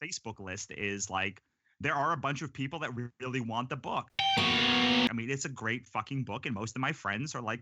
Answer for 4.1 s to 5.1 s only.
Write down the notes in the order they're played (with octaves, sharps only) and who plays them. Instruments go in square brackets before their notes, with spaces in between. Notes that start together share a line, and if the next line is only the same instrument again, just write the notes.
[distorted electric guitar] G5
[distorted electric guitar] A#3 F#4 [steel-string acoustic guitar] B3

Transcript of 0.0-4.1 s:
Facebook list is like there are a bunch of people that really want the book.